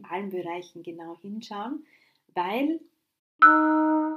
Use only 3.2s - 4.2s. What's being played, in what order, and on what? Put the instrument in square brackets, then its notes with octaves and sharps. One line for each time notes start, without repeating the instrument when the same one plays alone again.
[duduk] D#4 [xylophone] E6 F#6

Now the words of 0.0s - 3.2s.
allen Bereichen genau hinschauen, weil